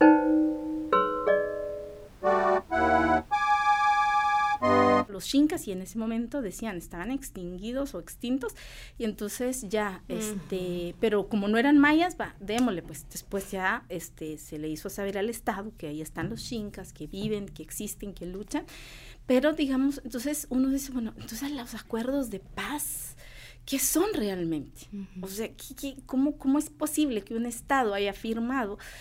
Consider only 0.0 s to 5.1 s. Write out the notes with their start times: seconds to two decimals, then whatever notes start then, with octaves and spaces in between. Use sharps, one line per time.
0.01 D#4 B4 C5 D5 G5 A5
0.92 G#4 B4 C#5 C6 E6
1.27 G#4 D5 D#5
2.24 G3 A3 F#4 D5
2.72 D#2 E4 F#5
3.32 G#5 D6
4.63 G2 B3 D#5 C6